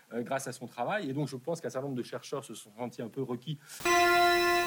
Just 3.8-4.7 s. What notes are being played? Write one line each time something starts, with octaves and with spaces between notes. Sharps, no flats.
F4 B6 E7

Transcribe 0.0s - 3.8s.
grâce à son travail. Et donc je pense qu'un certain nombre de chercheurs se sont sentis un peu requis.